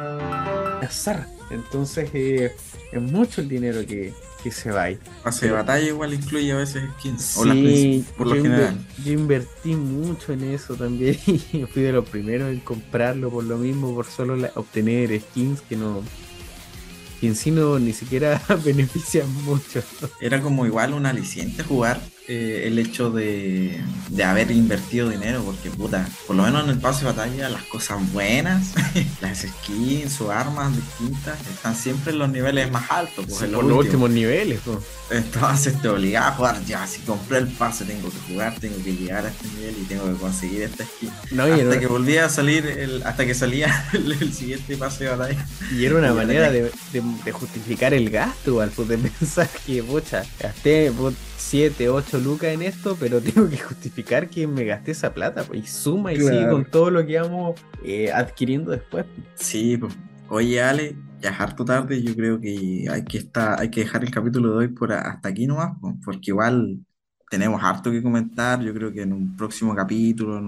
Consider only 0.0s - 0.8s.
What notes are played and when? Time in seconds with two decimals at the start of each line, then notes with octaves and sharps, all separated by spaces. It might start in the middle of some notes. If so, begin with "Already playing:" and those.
Already playing: D3 E6
0.19 F2
0.32 E6
0.46 G3
0.66 E6